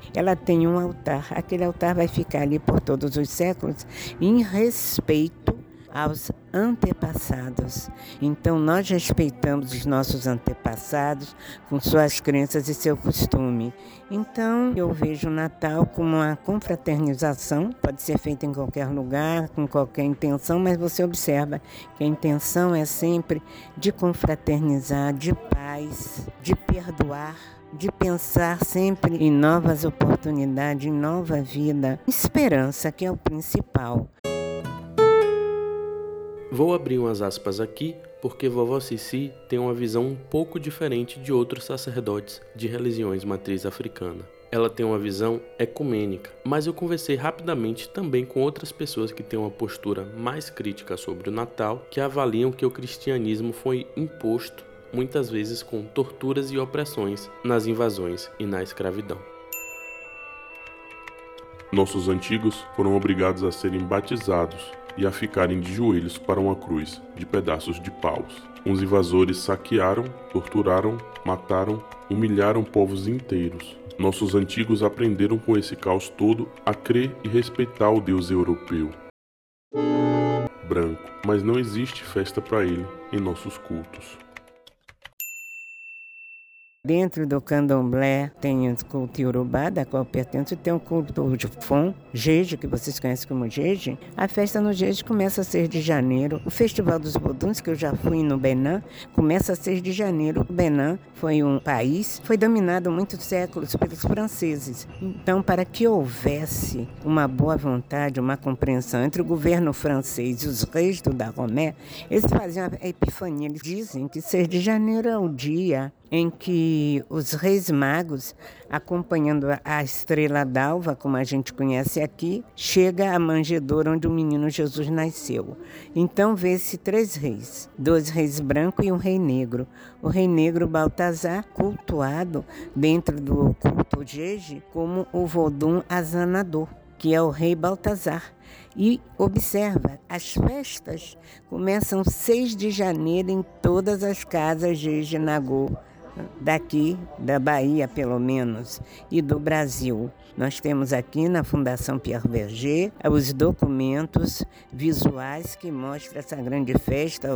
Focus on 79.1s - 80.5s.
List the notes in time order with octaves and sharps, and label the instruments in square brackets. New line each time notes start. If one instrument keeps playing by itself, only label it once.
[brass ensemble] B2 C4 D4 [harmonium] G#4 A4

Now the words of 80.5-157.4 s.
branco, mas não existe festa para ele em nossos cultos. Dentro do candomblé tem o culto urubá, da qual pertence, tem o culto de Fon, Jeje, que vocês conhecem como Jeje. A festa no Jeje começa a 6 de janeiro. O Festival dos Boduns, que eu já fui no Benin, começa a 6 de janeiro. O Benin foi um país, foi dominado muitos séculos pelos franceses. Então, para que houvesse uma boa vontade, uma compreensão entre o governo francês e os reis do Dahomey, eles faziam a epifania. Eles dizem que 6 de janeiro é o dia em que os reis magos, acompanhando a estrela d'alva, como a gente conhece aqui, chega à manjedoura onde o menino Jesus nasceu. Então vê-se três reis, dois reis brancos e um rei negro. O rei negro Baltazar, cultuado dentro do culto Jeje como o Vodum Azanador que é o rei Baltazar. E observa, as festas começam 6 de janeiro em todas as casas de Ginagô, daqui, da Bahia pelo menos, e do Brasil. Nós temos aqui na Fundação Pierre Berger os documentos visuais que mostram essa grande festa,